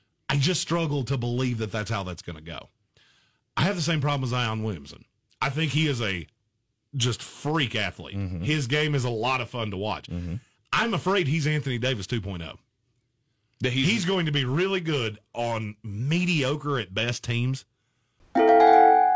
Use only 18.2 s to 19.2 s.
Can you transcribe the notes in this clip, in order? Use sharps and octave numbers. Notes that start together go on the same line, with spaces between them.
C4 E4 A4 F5 G5
F5 G5
F#5 G#5
G5
F#5 G#5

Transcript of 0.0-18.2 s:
I just struggle to believe that that's how that's going to go. I have the same problem as Zion Williamson. I think he is a just freak athlete. His game is a lot of fun to watch. I'm afraid he's Anthony Davis 2.0. That he's, He's going to be really good on mediocre at best teams,